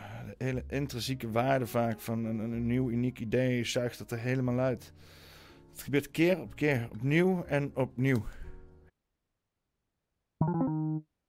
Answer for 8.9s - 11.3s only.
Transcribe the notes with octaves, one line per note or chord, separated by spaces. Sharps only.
D#3
F3
E3
C4
D#3